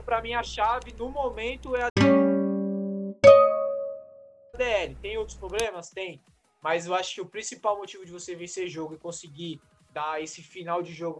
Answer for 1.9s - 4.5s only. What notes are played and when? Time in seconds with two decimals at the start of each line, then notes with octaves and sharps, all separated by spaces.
1.97 G3 C#4
3.24 C#5 D#5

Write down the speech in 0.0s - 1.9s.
pra mim, a chave no momento é a